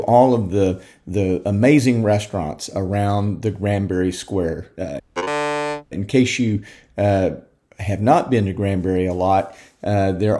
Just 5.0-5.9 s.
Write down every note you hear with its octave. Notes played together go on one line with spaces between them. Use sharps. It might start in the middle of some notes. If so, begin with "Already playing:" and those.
F2
F#2
D3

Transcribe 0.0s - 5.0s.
all of the the amazing restaurants around the Granbury Square. Uh,